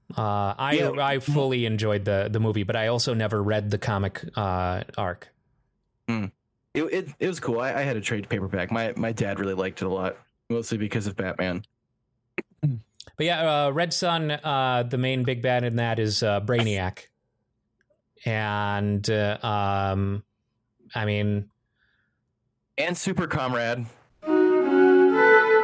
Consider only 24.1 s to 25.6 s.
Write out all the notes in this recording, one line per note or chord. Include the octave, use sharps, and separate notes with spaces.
D#4 F#4
C#4 F#4
A4 B4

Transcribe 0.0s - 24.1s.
Uh, I Yeah. I fully enjoyed the the movie, but I also never read the comic uh, arc. It, it it was cool. I, I had a trade paperback. My my dad really liked it a lot, mostly because of Batman. But yeah, uh, Red Sun, uh, the main big bad in that is uh, Brainiac, and uh, um, I mean, And Super Comrade